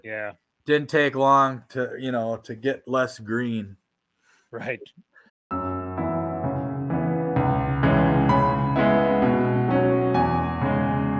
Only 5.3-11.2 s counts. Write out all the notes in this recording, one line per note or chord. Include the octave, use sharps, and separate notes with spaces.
F#2 E6
E3 B3 E4
C#3
E3 B3
C#2
C#3 E3 G#3
C#3 B5
G#3 B3 E4
B2
F#3 C#4
E2 G#5
C#3 G#3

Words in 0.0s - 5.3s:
Yeah. didn't take long to, you know, to get less green. Right.